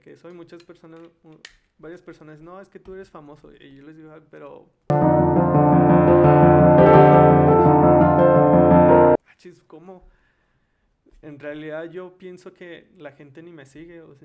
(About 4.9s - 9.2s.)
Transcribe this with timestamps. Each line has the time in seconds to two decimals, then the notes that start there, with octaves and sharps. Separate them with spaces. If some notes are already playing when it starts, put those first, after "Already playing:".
Already playing: D3 F3 D4
5.01 F2 D#4
5.19 F2
5.36 F3 F4
5.54 D3
5.72 F2
5.89 F2
6.08 F3
6.24 D3
6.42 F2
6.60 F2
6.78 F3 G4
6.86 A4
6.93 D3 G4
7.12 F2 A4
7.30 F2
7.47 F3 A4
7.59 F4
7.65 D3 D#4
7.83 F2
8.00 F2 F4
8.18 F3 C5
8.36 D3
8.53 F2
8.71 F2
8.88 F3 A#4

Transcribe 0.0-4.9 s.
que soy. Muchas personas, varias personas, no, es que tú eres famoso. Y yo les digo, ah, pero,